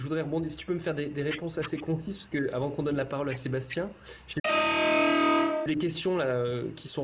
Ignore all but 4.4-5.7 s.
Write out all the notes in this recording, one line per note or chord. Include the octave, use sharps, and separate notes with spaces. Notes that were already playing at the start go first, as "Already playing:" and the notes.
E4 D#5